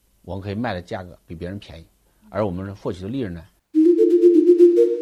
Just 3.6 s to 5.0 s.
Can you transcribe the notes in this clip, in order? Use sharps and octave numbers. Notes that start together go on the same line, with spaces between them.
D#4
F4
A4
F4
F4
D#4
F4
F4
A#4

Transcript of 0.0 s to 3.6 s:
我们可以卖的价格比别人便宜，而我们获取的利润呢？